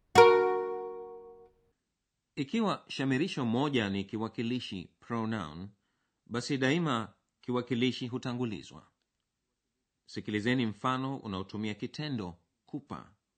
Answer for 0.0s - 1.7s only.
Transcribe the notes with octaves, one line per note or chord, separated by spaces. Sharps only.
F#4 A#4